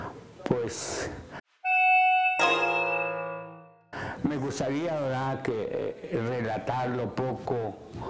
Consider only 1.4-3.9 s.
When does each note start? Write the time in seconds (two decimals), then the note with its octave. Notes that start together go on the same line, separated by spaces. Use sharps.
1.65 F#5 E7
2.39 A2 E3 F4 G#4 A#4